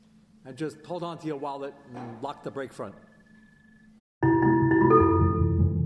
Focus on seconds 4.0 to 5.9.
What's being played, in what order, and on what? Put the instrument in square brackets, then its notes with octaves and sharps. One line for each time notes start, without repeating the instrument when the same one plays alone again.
[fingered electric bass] C3 [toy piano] E4
[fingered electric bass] G#3 B3 [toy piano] E4
[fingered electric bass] C3
[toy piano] E4
[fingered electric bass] G#3 B3 [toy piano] F4
[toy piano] A4
[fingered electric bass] F2 [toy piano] E4
[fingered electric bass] C3 E3 G#3
F2
C3 E3 G#3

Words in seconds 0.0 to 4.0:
And just hold on to your wallet and lock the brake front.